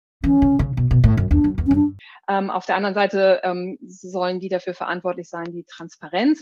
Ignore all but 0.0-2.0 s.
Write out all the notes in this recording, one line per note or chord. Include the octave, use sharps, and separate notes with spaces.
E3 C#4
C#3
C#3
B2
B2
A2
F#2
E2 D4
F#2
E2
C#4
F#2
D4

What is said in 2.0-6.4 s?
Ähm, auf der anderen Seite ähm, sollen die dafür verantwortlich sein, die Transparenz